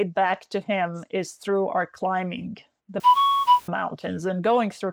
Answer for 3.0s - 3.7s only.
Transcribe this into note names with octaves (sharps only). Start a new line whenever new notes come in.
B5
C#6
B5